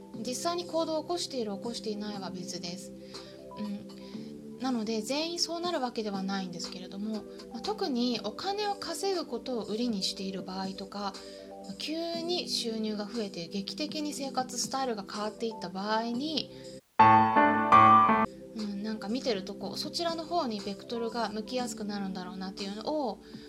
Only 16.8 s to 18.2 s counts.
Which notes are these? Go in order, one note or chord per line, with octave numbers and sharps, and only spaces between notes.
A2 A5
A3 D4
A2 D6
A3